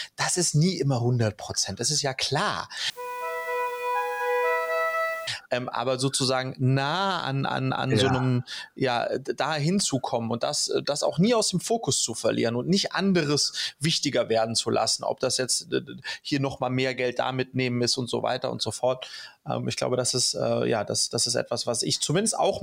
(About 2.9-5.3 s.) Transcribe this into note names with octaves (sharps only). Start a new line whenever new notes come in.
B4
E5
B4
B4
G#5
B4
E5
E5
E5